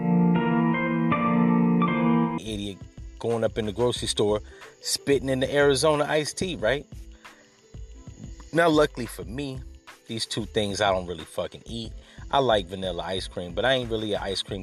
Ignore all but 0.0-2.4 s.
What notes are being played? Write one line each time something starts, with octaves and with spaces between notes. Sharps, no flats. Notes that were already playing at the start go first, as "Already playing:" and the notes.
Already playing: D3 F3 A#3
E3 A#3 A#4 A#5
C5 C6
D3 F3 A#3 D5 D6
D6
E3 A#3 C5 C6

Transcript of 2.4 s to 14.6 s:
idiot going up in the grocery store spitting in the Arizona iced tea, right? Now, luckily for me, these two things I don't really fucking eat. I like vanilla ice cream, but I ain't really an ice cream